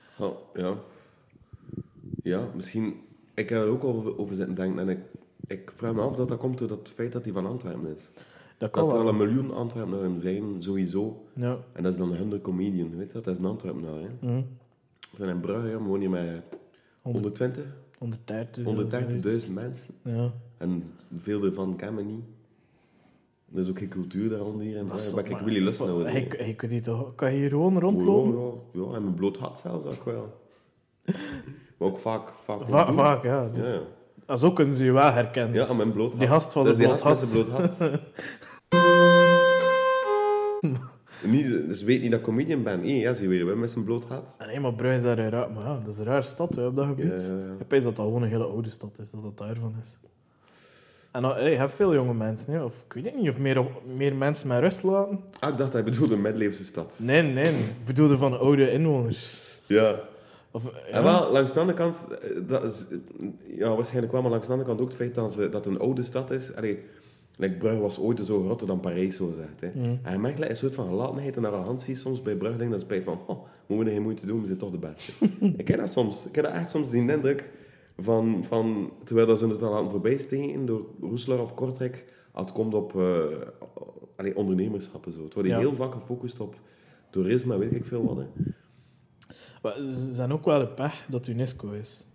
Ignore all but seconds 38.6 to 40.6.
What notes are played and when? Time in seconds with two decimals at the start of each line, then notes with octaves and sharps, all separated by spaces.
38.73 F3 C5
39.61 C5
40.05 G#4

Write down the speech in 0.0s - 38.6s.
Ja, ja. Ja, misschien... Ik heb er ook over, over zitten denken en ik, ik vraag me af dat dat komt door het feit dat hij van Antwerpen is. Dat kan Dat er al een miljoen Antwerpenaren zijn, sowieso. Ja. En dat is dan hun comedian, weet je dat? Dat is een Antwerpenaar, hè. Mhm. We zijn in Brugge, wonen hier met 120, 130. 130.000 mensen. Ja. En veel ervan kennen we niet. Er is ook geen cultuur daaronder hier in Dat is. Maar ik wil je lust nou. Hij, hij kan, hier toch, kan je hier gewoon rondlopen? Ja, ja, ja, en mijn bloot had zelfs ook wel. maar ook vaak... Vaak, ja. Dus, Ja, ah, Zo kunnen ze je wel herkennen. Ja, aan mijn bloot Die gast van zijn bloot met zijn bloot